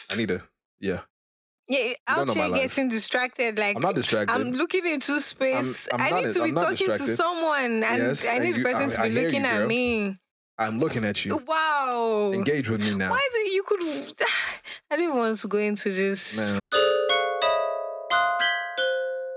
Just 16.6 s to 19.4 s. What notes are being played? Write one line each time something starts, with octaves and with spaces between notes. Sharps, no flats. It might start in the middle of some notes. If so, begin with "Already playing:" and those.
G#4 A4 C5 D5 D#6 F#6
F5 C#6 F#6 C#7
C#5 D#5 E5 B5 D#6 E7
F5 C6 D#6 F6 F#6
F6 G6 G#6 B6 F#7 G7
C5 F#6 G7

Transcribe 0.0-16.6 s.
I need to, yeah. yeah, out here getting distracted. Like I'm not distracted. I'm looking into space. I'm i not- need to be I'm talking to someone, and Yes, I and need you- the person I- to be looking you, at me. I'm looking at you. Wow. Engage with me now. Why it you could? I don't want to go into this Man.